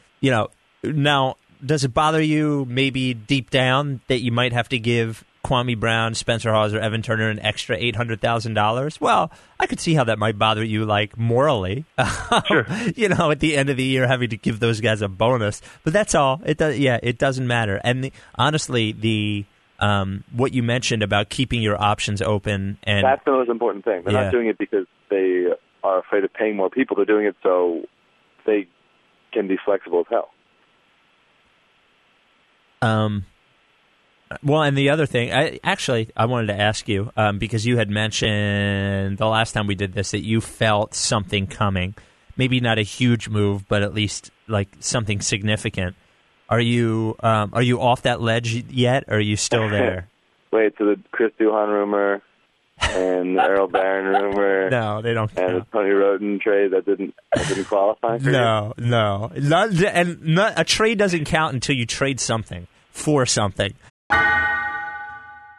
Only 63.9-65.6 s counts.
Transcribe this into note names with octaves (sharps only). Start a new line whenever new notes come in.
G#5 D6 F#6 A#6 C7